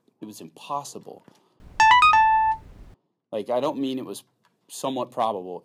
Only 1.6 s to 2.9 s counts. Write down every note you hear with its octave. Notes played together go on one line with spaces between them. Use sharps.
A5
B5
D#6
A5